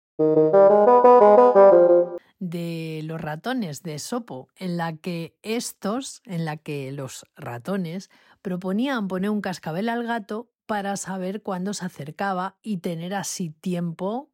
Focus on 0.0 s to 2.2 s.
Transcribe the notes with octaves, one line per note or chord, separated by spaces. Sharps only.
D#3
D#3
G3
G#3
B3
B3
G#3
B3
G3
F3
F3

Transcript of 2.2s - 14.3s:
de los ratones de Sopo, en la que estos, en la que los ratones proponían poner un cascabel al gato para saber cuándo se acercaba y tener así tiempo